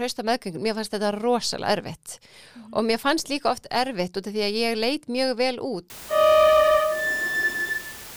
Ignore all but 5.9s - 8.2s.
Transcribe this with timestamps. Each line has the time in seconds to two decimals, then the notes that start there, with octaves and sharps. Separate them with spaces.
6.12 D5 D#5
6.96 A6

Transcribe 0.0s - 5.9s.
hrausta meðgöngun, mér fannst þetta rosalega erfitt Mhm. og mér fannst líka oft erfitt út af því að ég leit mjög vel út